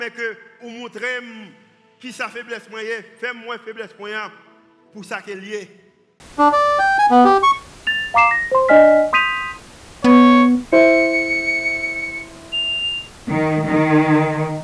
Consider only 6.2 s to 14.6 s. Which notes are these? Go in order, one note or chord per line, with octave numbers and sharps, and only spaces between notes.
D4
D5
G5
G#5
B3
G4
C#6
A6 F7
F5 A#5 D6 C7 E7
A#6
C5 C6
D4 D5 D#5 G#5 F6 B6
C6 D#6 G6 B6 D#7 F7
B3 C#5
E4 C5 C#7
F7
D#3
D#3